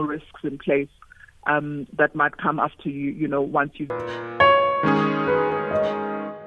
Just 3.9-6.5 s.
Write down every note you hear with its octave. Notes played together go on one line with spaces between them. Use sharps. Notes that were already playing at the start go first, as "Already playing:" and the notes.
Already playing: A#2 B4
C#5
D#3 G#3 C#4 G#4
B4
B4
D#5